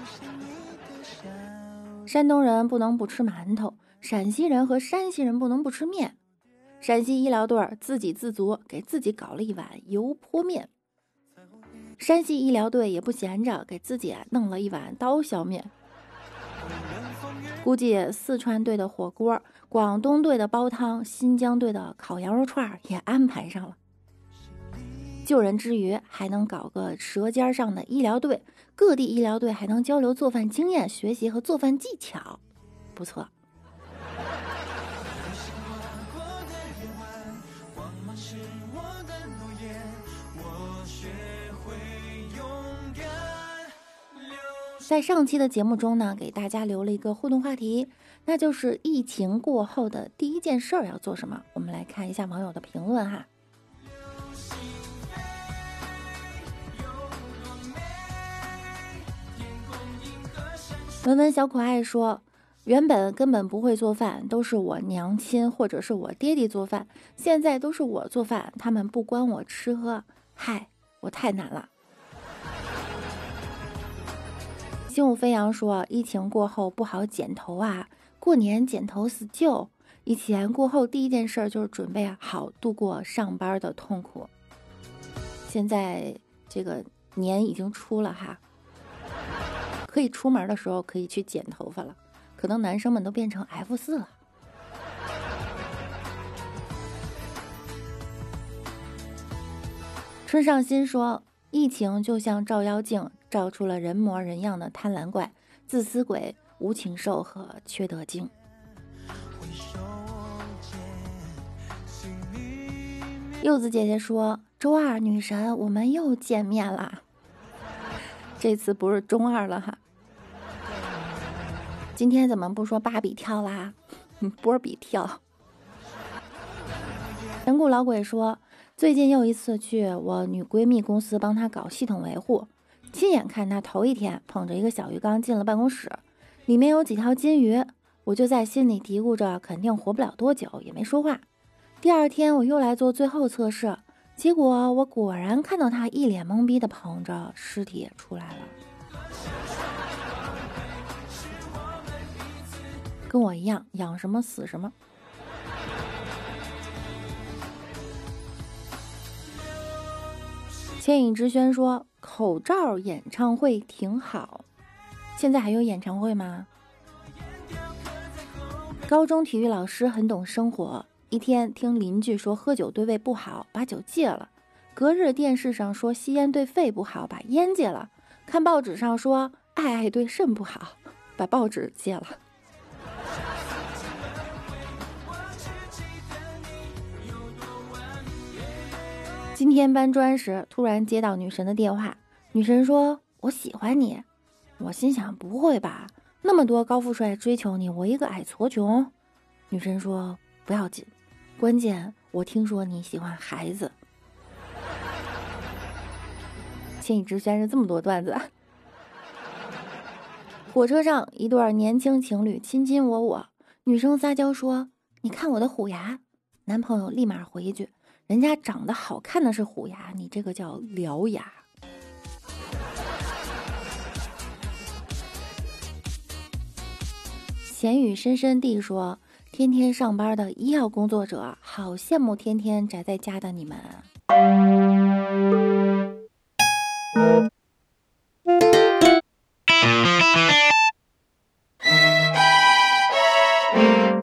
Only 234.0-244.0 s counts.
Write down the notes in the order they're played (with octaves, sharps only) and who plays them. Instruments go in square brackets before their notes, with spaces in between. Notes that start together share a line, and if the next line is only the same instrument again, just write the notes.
[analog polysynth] G3 [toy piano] F5 F#5 C#6
[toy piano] A4
[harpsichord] G#5
[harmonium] E3 A#4 [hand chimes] A3
[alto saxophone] F4
[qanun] F4 [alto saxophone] A4
[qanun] G4 D#5
[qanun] E4 F#5 [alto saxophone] F4
[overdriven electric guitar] E4
A#2
F3
E4
E3
D4
A5
[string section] D#3 E5 B6
G5 G#5 B5
C#5 E5 A#5 B5
G3 A3 A#3 C4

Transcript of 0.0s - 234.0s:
山东人不能不吃馒头，陕西人和山西人不能不吃面。陕西医疗队自给自足，给自己搞了一碗油泼面。山西医疗队也不闲着，给自己弄了一碗刀削面。估计四川队的火锅、广东队的煲汤、新疆队的烤羊肉串也安排上了。救人之余，还能搞个舌尖上的医疗队，各地医疗队还能交流做饭经验、学习和做饭技巧，不错。在上期的节目中呢，给大家留了一个互动话题，那就是疫情过后的第一件事儿要做什么？我们来看一下网友的评论哈。文文小可爱说：“原本根本不会做饭，都是我娘亲或者是我爹爹做饭。现在都是我做饭，他们不管我吃喝。嗨，我太难了。心舞飞扬说：“疫情过后不好剪头啊，过年剪头死旧。以前过后第一件事就是准备好度过上班的痛苦。现在这个年已经出了哈，可以出门的时候可以去剪头发了。可能男生们都变成 F 四了。” 春上心说：“疫情就像照妖镜。”照出了人模人样的贪婪怪、自私鬼、无情兽和缺德精。柚子姐姐说：“周二女神，我们又见面了！这次不是中二了哈。今天怎么不说芭比跳啦？波比跳。”神谷老鬼说：“最近又一次去我女闺蜜公司帮她搞系统维护。”亲眼看她头一天捧着一个小鱼缸进了办公室，里面有几条金鱼，我就在心里嘀咕着，肯定活不了多久，也没说话。第二天我又来做最后测试，结果我果然看到他一脸懵逼的捧着尸体出来了，跟我一样，养什么死什么。千影之轩说。口罩演唱会挺好，现在还有演唱会吗？高中体育老师很懂生活，一天听邻居说喝酒对胃不好，把酒戒了；隔日电视上说吸烟对肺不好，把烟戒了；看报纸上说爱爱对肾不好，把报纸戒了。今天搬砖时，突然接到女神的电话。女神说：“我喜欢你。”我心想：“不会吧？那么多高富帅追求你，我一个矮矬穷。”女神说：“不要紧，关键我听说你喜欢孩子。”千里之轩是这么多段子。火车上，一对年轻情侣卿卿我我，女生撒娇说：“你看我的虎牙。”男朋友立马回一句。人家长得好看的是虎牙，你这个叫獠牙。闲语深深地说：“天天上班的医药工作者，好羡慕天天宅在家的你们，